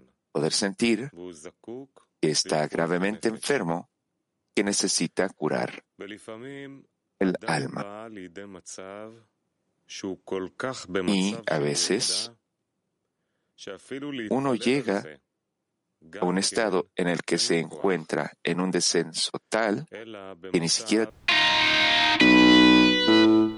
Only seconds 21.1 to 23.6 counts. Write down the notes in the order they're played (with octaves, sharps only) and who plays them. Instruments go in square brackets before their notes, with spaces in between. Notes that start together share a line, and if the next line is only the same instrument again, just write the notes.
[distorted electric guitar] D#4 F4
[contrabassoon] B1 [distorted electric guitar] B4
[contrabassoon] A2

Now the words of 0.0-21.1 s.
poder sentir que está gravemente enfermo que necesita curar el alma. Y a veces uno llega a un estado en el que se encuentra en un descenso tal que ni siquiera